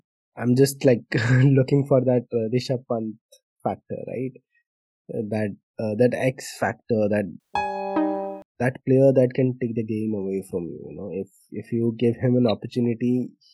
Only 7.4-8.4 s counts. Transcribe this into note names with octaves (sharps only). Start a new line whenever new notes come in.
G3 G#5
D#4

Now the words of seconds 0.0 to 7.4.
I'm just like looking for that uh, Rishabh Pant factor, right? That uh, that X factor, that